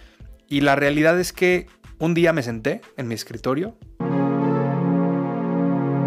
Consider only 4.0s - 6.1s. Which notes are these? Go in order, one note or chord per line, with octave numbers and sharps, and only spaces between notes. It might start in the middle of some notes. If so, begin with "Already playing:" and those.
Already playing: C#3 F3 A#3 C#4
G#4
A4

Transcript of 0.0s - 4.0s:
Y la realidad es que un día me senté en mi escritorio